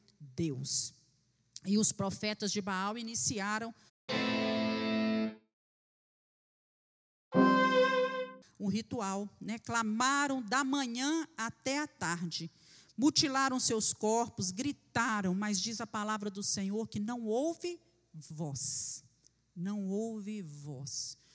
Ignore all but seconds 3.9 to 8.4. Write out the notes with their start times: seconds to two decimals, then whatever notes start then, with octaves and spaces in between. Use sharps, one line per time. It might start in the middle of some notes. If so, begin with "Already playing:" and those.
4.09 F2 B2 A3 C4 E4
7.34 F3 G3 C4 C5